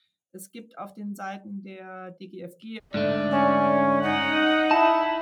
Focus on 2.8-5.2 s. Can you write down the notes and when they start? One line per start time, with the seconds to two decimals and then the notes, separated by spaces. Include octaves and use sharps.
2.94 G#2 D3 A3 D5
3.31 C#4
4.03 D#4 F#5
4.71 E4 A5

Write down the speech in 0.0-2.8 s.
Es gibt auf den Seiten der DGFG,